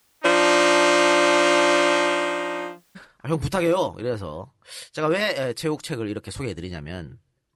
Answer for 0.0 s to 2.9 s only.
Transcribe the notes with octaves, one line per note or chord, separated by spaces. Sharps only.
F3 D4 D#4